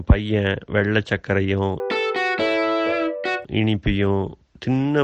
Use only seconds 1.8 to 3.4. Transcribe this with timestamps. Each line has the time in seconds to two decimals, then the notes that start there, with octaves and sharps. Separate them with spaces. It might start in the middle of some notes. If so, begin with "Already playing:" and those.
Already playing: G4 B4
1.91 A4
2.16 F#4
2.39 E4 A4 C#5
2.86 B4 D5
3.25 F#4